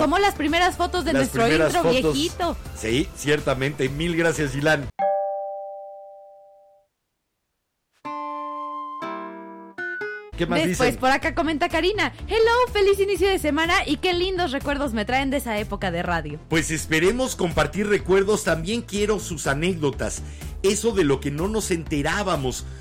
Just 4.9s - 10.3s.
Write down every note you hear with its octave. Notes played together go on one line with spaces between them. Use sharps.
D5 G5
D4 C6
G3 A#3 E4
F4 F#6
G#4